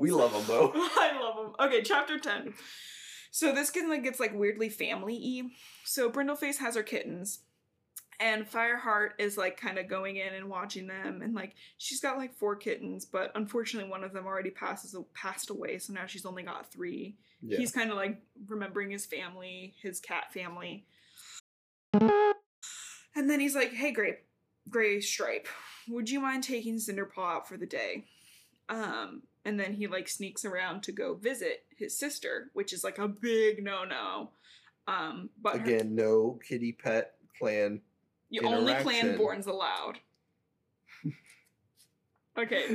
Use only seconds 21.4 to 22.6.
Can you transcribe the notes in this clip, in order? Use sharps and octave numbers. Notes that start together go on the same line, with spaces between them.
G#3
A3
G#4